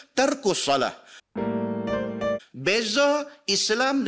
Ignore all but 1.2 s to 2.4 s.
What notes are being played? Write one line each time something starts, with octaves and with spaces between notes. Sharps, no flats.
A2 G3 A#3
D5
C5
D5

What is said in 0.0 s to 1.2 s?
tarkus salah.